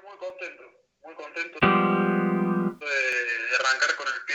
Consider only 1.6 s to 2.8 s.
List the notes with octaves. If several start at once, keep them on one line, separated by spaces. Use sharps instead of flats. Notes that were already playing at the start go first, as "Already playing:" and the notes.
F3 G3 G#3 B3 G4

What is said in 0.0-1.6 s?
que muy contento, muy contento